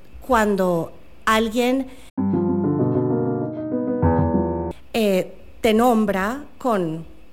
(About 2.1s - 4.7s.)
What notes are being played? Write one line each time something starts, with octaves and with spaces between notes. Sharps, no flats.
G2
F3
G2
D3
B2
B2
A#3
A#3
D#4
D#4
B3
B3
E2
E2
F3